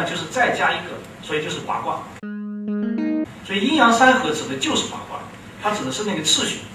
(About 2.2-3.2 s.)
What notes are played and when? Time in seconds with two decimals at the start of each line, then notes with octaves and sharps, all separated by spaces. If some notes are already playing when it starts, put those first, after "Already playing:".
2.23 G#3
2.68 G#3
2.82 A#3
2.98 D#4